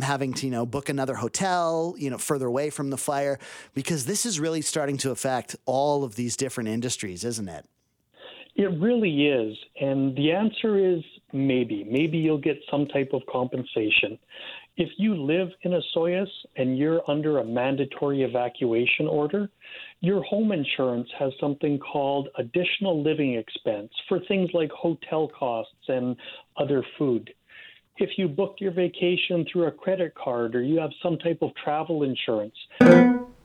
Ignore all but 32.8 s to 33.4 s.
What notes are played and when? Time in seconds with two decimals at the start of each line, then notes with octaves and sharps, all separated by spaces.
32.81 B3
32.86 F3
32.91 B3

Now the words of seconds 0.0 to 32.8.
having to, you know, book another hotel, you know, further away from the fire? Because this is really starting to affect all of these different industries, isn't it? It really is. And the answer is maybe. Maybe you'll get some type of compensation. If you live in Osoyoos and you're under a mandatory evacuation order, your home insurance has something called additional living expense for things like hotel costs and other food. If you book your vacation through a credit card or you have some type of travel insurance,